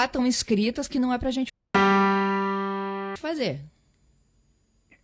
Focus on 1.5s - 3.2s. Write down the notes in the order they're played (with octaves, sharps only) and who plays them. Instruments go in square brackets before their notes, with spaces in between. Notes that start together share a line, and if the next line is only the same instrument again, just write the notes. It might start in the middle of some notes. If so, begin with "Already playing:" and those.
[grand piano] G3 G4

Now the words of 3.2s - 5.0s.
fazer.